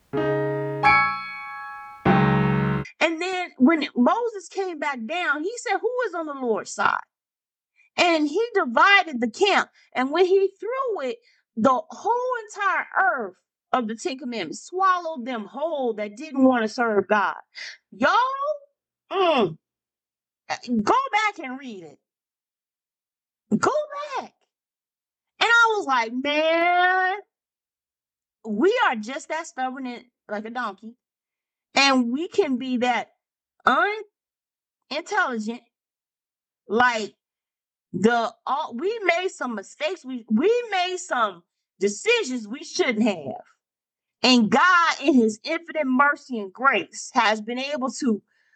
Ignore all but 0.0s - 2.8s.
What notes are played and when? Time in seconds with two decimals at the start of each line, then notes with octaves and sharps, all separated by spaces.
0.13 C#3 D#4
0.83 G#5 C#6 E6 G#6 C#7 D7
2.05 C#2 D#3 F#3 G5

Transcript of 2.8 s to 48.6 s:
And then when Moses came back down, he said, "Who is on the Lord's side?" And he divided the camp. And when he threw it, the whole entire earth of the Ten Commandments swallowed them whole that didn't want to serve God. Y'all, mm, go back and read it. Go back. And I was like, man, we are just that stubborn and like a donkey. And we can be that unintelligent, like the all we made some mistakes. We we made some decisions we shouldn't have. And God, in his infinite mercy and grace, has been able to,